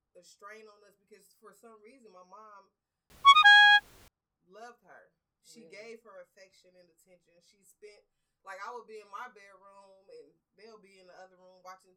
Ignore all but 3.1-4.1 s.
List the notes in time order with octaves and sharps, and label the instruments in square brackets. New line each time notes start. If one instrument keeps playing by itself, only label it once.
[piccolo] C#6
D#6
G#5